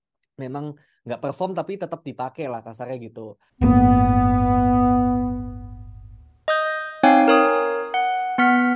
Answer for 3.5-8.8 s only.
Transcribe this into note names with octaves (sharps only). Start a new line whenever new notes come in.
D1 G1 A#3 B3
D#5 D#6 G6
C4 D#4 C#5 F5 G5 G#5
A#4 C#5 D#6
F#5
B3 F#5 F6 B6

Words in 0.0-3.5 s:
memang nggak perform tapi tetap dipakai lah kasarnya gitu.